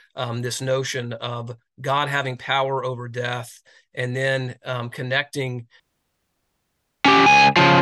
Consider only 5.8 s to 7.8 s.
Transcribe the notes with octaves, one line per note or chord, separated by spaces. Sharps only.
C#4 G4
C#2 G#5
C#3 F3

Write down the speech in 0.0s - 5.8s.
um, this notion of God having power over death and then um, connecting